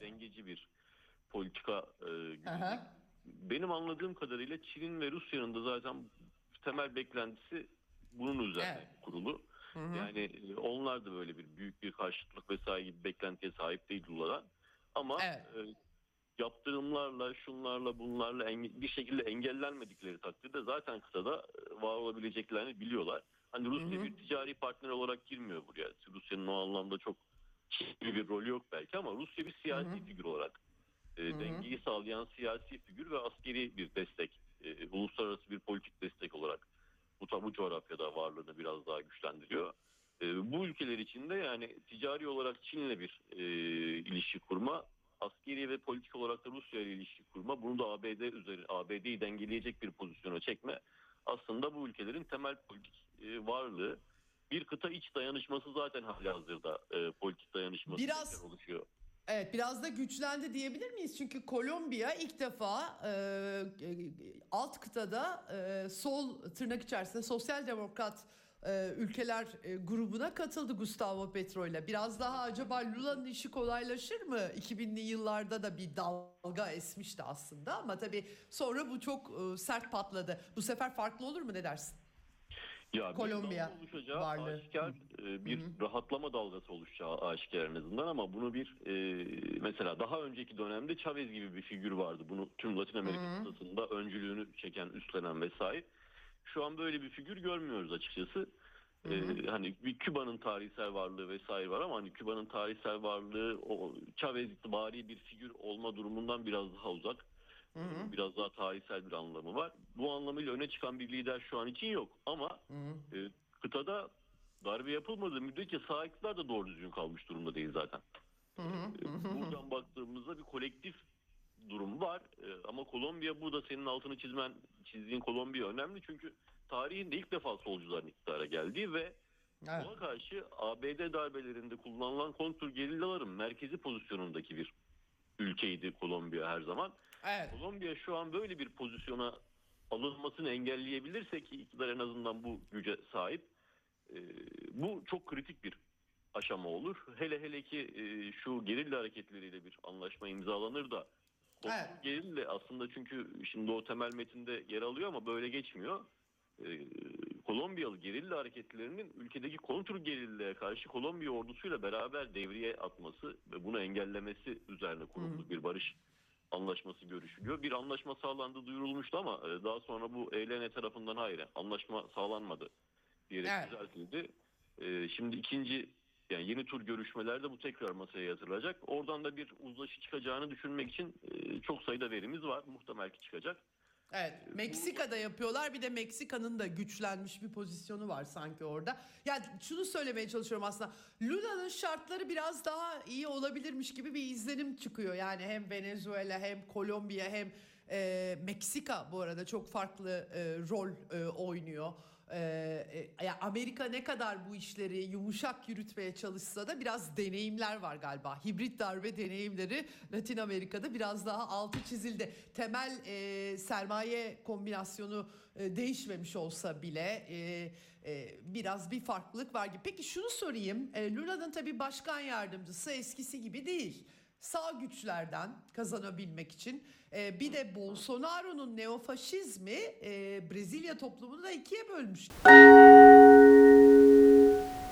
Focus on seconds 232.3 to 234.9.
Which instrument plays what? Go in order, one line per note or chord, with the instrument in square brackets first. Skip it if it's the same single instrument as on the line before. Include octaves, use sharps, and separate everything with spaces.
[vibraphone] C#4 G#4 [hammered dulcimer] F#5 A#5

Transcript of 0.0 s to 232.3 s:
dengeci bir politika e, güdecek. Benim anladığım kadarıyla Çin'in ve Rusya'nın da zaten temel beklentisi bunun üzerine Evet. kurulu. Yani e, onlar da böyle bir büyük bir karşıtlık vesaire gibi beklentiye sahip değil Lula'dan. Ama Evet. e, yaptırımlarla, şunlarla, bunlarla bir şekilde engellenmedikleri takdirde zaten kıtada e, var olabileceklerini biliyorlar. Hani Rusya bir ticari partner olarak girmiyor buraya. Rusya'nın o anlamda çok ciddi bir rolü yok belki ama Rusya bir siyasi figür olarak e, dengeyi sağlayan siyasi figür ve askeri bir destek, e, uluslararası bir politik destek olarak bu tabu coğrafyada varlığını biraz daha güçlendiriyor. E, bu ülkeler içinde yani ticari olarak Çin'le bir e, ilişki kurma, askeri ve politik olarak da Rusya ile ilişki kurma, bunu da ABD üzeri ABD'yi dengeleyecek bir pozisyona çekme aslında bu ülkelerin temel politik e, varlığı. Bir kıta iç dayanışması zaten halihazırda e, politik dayanışması Biraz- oluşuyor. Evet biraz da güçlendi diyebilir miyiz? Çünkü Kolombiya ilk defa e, e, alt kıtada e, sol tırnak içerisinde sosyal demokrat e, ülkeler e, grubuna katıldı Gustavo Petro ile. Biraz daha acaba Lula'nın işi kolaylaşır mı? 2000'li yıllarda da bir dalga esmişti aslında ama tabii sonra bu çok e, sert patladı. Bu sefer farklı olur mu ne dersin? Ya Kolombiya oluşacağı varlığı. aşikar bir rahatlama dalgası oluşacağı aşikar en azından ama bunu bir e, mesela daha önceki dönemde Chavez gibi bir figür vardı. Bunu tüm Latin Amerika kıtasında öncülüğünü çeken, üstlenen vesaire. Şu an böyle bir figür görmüyoruz açıkçası. E, hani bir Küba'nın tarihsel varlığı vesaire var ama hani Küba'nın tarihsel varlığı o Chavez itibari bir figür olma durumundan biraz daha uzak. E, Biraz daha tarihsel bir anlamı var. Bu anlamıyla öne çıkan bir lider şu an için yok. Ama e, kıtada darbe yapılmadığı müddetçe sağ iktidar da doğru düzgün kalmış durumda değil zaten. E, Buradan baktığımızda bir kolektif durum var. E, Ama Kolombiya burada senin altını çizmen çizdiğin Kolombiya önemli çünkü tarihinde ilk defa solcuların iktidara geldiği ve Evet. buna karşı ABD darbelerinde kullanılan kontur gerillaların merkezi pozisyonundaki bir ülkeydi Kolombiya her zaman. Evet. Kolombiya şu an böyle bir pozisyona alınmasını engelleyebilirse ki iktidar en azından bu güce sahip e, bu çok kritik bir aşama olur. Hele hele ki e, şu gerilla hareketleriyle bir anlaşma imzalanır da Evet. gerilla aslında çünkü şimdi o temel metinde yer alıyor ama böyle geçmiyor. E, Kolombiyalı gerilla hareketlerinin ülkedeki kontur gerillaya karşı Kolombiya ordusuyla beraber devriye atması ve bunu engellemesi üzerine kuruldu bir barış anlaşması görüşülüyor. Bir anlaşma sağlandı duyurulmuştu ama e, daha sonra bu ELN tarafından hayır anlaşma sağlanmadı diyerek Evet. düzeltildi. E, Şimdi ikinci yani yeni tur görüşmelerde bu tekrar masaya yatırılacak. Oradan da bir uzlaşı çıkacağını düşünmek için e, çok sayıda verimiz var. Muhtemel ki çıkacak. Evet, Meksika'da yapıyorlar. Bir de Meksika'nın da güçlenmiş bir pozisyonu var sanki orada. Yani şunu söylemeye çalışıyorum aslında. Lula'nın şartları biraz daha iyi olabilirmiş gibi bir izlenim çıkıyor. Yani hem Venezuela hem Kolombiya hem e, Meksika bu arada çok farklı e, rol e, oynuyor. Ee, e, Amerika ne kadar bu işleri yumuşak yürütmeye çalışsa da biraz deneyimler var galiba. Hibrit darbe deneyimleri Latin Amerika'da biraz daha altı çizildi. Temel e, sermaye kombinasyonu e, değişmemiş olsa bile e, e, biraz bir farklılık var gibi. Peki şunu sorayım. E, Lula'nın tabii başkan yardımcısı eskisi gibi değil sağ güçlerden kazanabilmek için e, bir de Bolsonaro'nun neofaşizmi e, Brezilya toplumunu da ikiye bölmüş